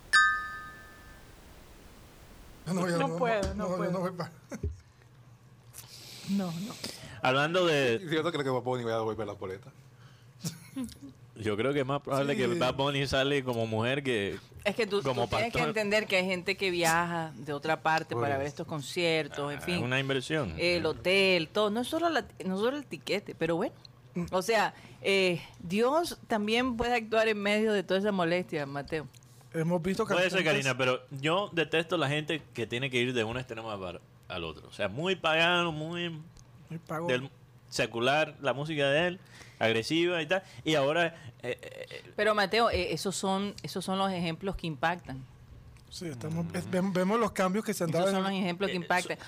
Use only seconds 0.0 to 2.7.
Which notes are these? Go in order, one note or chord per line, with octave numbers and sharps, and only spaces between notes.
D#6 G6 A6